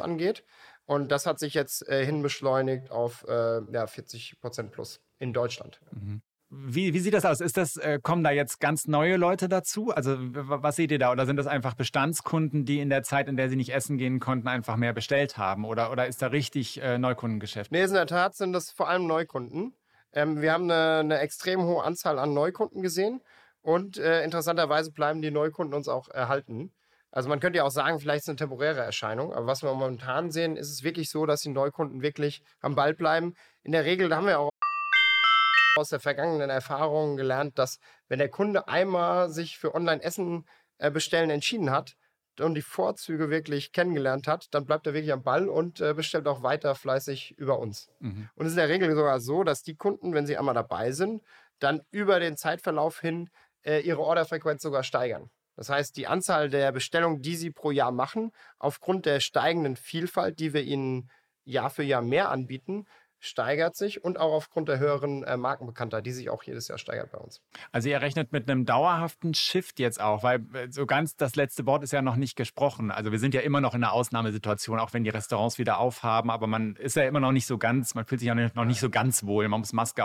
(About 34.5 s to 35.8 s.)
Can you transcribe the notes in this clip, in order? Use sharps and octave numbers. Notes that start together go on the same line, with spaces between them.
D6
G6 C7 G7
E6
A#6 E7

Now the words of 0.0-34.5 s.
angeht. Und das hat sich jetzt äh, hinbeschleunigt auf äh, ja, 40 Prozent plus in Deutschland. Mhm. Wie, wie sieht das aus? Ist das, äh, kommen da jetzt ganz neue Leute dazu? Also was seht ihr da? Oder sind das einfach Bestandskunden, die in der Zeit, in der sie nicht essen gehen konnten, einfach mehr bestellt haben? Oder, oder ist da richtig äh, Neukundengeschäft? Nee, in der Tat sind das vor allem Neukunden. Ähm, wir haben eine, eine extrem hohe Anzahl an Neukunden gesehen und äh, interessanterweise bleiben die Neukunden uns auch erhalten. Also man könnte ja auch sagen, vielleicht ist es eine temporäre Erscheinung, aber was wir momentan sehen, ist es wirklich so, dass die Neukunden wirklich am Ball bleiben. In der Regel, da haben wir auch